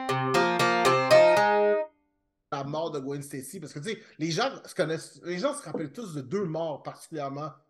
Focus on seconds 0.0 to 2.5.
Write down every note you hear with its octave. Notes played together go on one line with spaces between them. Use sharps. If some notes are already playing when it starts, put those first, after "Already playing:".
Already playing: C4
C3
F3 A#3
F3 A#3
C3 C4
F3 D#4
G#3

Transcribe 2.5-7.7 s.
la mort de Gwen Stacy, parce que, tu sais, les gens se connaissent, les gens se rappellent tous de deux morts particulièrement